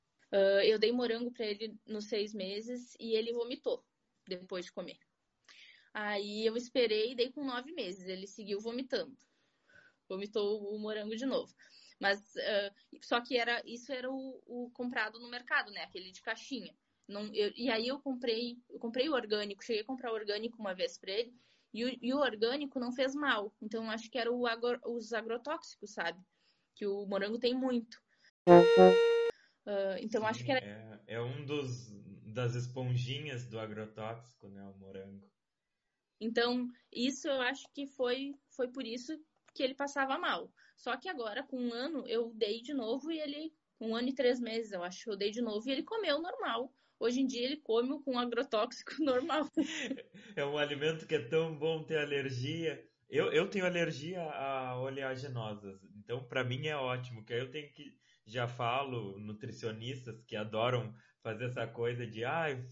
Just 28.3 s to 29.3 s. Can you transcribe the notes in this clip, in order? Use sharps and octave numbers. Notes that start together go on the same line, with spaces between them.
F3 A#4
F#3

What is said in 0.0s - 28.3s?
Uh, eu dei morango para ele nos seis meses e ele vomitou depois de comer. Aí eu esperei e dei com nove meses. Ele seguiu vomitando. Vomitou o morango de novo. Mas uh, só que era isso era o, o, comprado no mercado, né? Aquele de caixinha. Não, eu, e aí eu comprei, eu comprei o orgânico, cheguei a comprar o orgânico uma vez para ele, e o, e o, orgânico não fez mal. Então acho que era agro, os agrotóxicos, sabe? Que o morango tem muito.